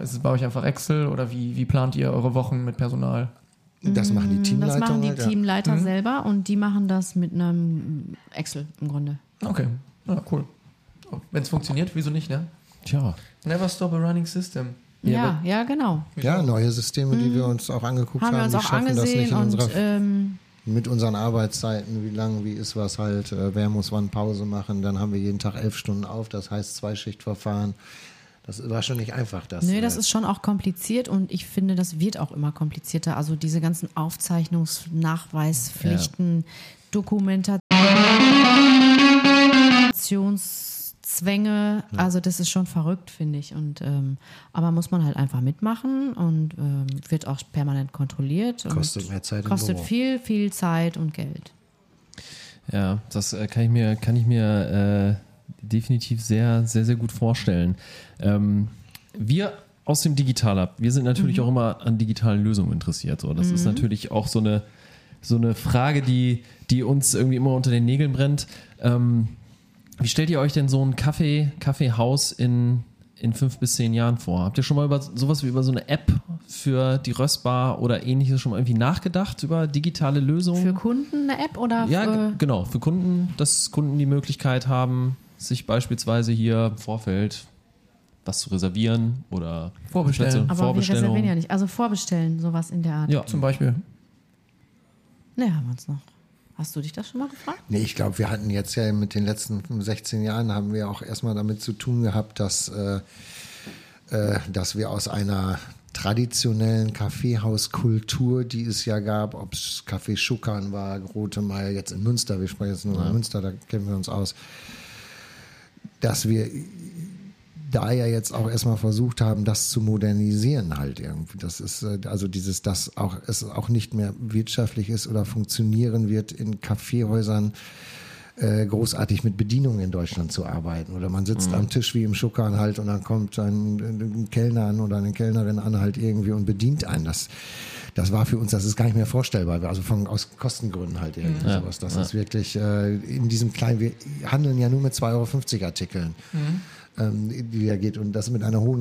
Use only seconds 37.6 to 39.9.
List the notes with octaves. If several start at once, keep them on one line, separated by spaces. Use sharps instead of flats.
F#3
G3
G#3
A3
C4
C#4
B3
C#4
C4
C4
C#4
C#4
C4
B3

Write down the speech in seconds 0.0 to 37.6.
ist es bei euch einfach Excel oder wie, wie plant ihr eure Wochen mit Personal? Das machen die das Teamleiter. machen die halt, ja. Teamleiter selber und die machen das mit einem Excel im Grunde. Okay, ja, cool. Wenn es funktioniert, wieso nicht, ne? Tja, Never stop a running system. Ja, ja, genau. Ja, neue Systeme, die wir uns auch angeguckt Haben haben, wir uns die auch schaffen das nicht in und unserer, ähm, mit unseren Arbeitszeiten, wie lang, wie ist was halt, äh, wer muss wann Pause machen, dann haben wir jeden Tag elf Stunden auf, das heißt Zweischichtverfahren. Das war schon nicht einfach, das. nee, das äh, ist schon auch kompliziert und ich finde, das wird auch immer komplizierter. Also diese ganzen Aufzeichnungs-, Nachweispflichten,